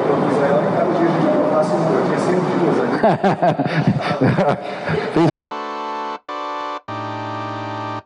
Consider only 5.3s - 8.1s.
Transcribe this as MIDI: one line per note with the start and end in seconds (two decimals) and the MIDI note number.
5.51 6.16 57
5.51 6.16 62
5.51 6.16 66
5.51 6.16 69
5.51 6.16 71
5.51 6.16 72
6.29 6.77 62
6.29 6.77 66
6.29 6.77 69
6.29 6.77 71
6.29 6.77 72
6.29 6.77 74
6.88 7.99 45
6.88 7.99 62
6.88 7.99 63
6.88 7.99 67